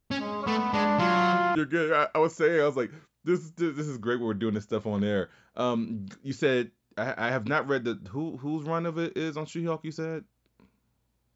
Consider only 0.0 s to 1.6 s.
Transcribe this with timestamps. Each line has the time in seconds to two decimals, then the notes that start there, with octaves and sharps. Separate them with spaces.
0.11 C#4
0.20 G#3
0.43 C#4
0.46 A3 B3
0.73 G#3 D4
0.99 F#3 F4